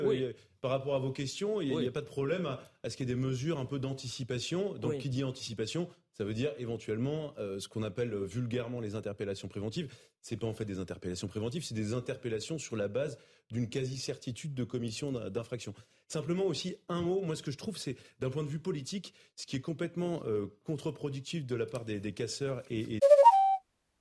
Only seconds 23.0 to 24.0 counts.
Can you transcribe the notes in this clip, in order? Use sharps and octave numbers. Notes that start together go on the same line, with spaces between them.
C#5
D5
C#5
A#5
G5